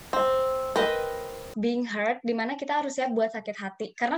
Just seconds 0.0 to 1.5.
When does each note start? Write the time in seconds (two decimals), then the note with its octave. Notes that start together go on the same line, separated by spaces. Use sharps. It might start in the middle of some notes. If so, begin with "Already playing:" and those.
0.13 C4
0.76 C4 A#4 B4 D#5